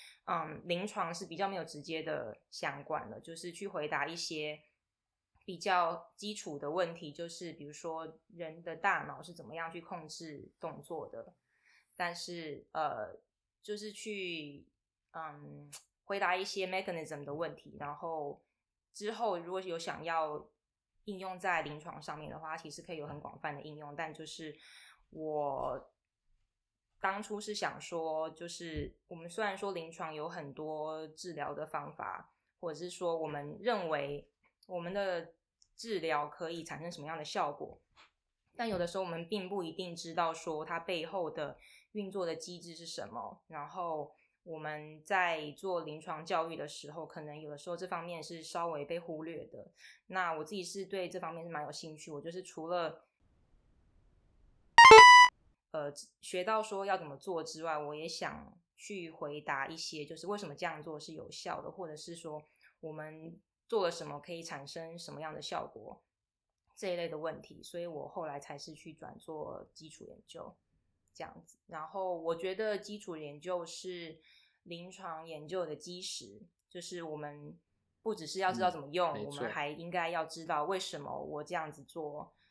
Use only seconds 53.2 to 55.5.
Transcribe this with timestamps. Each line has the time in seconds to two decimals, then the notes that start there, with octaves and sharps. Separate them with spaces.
54.78 A#5
54.85 C6
54.91 A4
54.98 B5